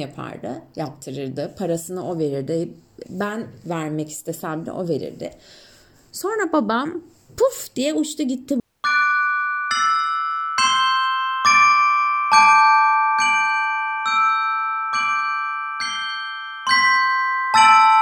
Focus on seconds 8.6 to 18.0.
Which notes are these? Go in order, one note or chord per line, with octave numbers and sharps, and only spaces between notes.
D6 F#6 A6 D7
E6 A6 C7 F#7
C6 G6 C7 E7 G7
D6 A6 D7
A5 D6 G6 D7
G6 D7 F#7
E6 G6 D7
D6 G6 D7 F#7
G6 C7 G7
C6 G6 B6
A5 E6 A6 D7 F#7